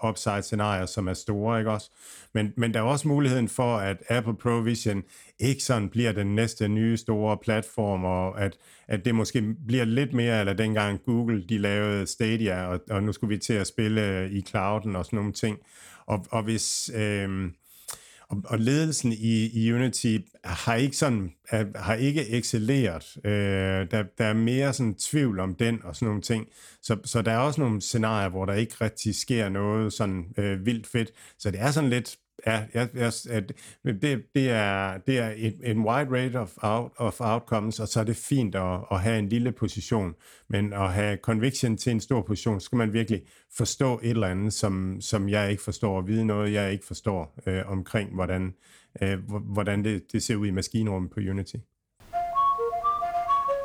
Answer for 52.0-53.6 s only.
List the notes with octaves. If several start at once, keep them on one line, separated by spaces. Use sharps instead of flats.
F5
C#6
A#4
F5
D6
F5
F5
C#6
C#5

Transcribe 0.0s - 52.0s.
upside-scenarier, som er store, ikke også? Men, men der er også muligheden for, at Apple Provision ikke sådan bliver den næste nye store platform, og at, at det måske bliver lidt mere, eller dengang Google, de lavede Stadia, og, og nu skulle vi til at spille i clouden og sådan nogle ting. Og, og hvis... Øh, og, og ledelsen i, i Unity har ikke sådan har ikke excelleret. Øh, der, der er mere sådan tvivl om den og sådan nogle ting. Så, så der er også nogle scenarier, hvor der ikke rigtig sker noget sådan øh, vildt fedt. Så det er sådan lidt Ja, jeg, jeg, det, det er, det er en wide rate of, out, of outcomes, og så er det fint at, at have en lille position, men at have conviction til en stor position, så skal man virkelig forstå et eller andet, som, som jeg ikke forstår, og vide noget, jeg ikke forstår øh, omkring, hvordan, øh, hvordan det, det ser ud i maskinrummet på Unity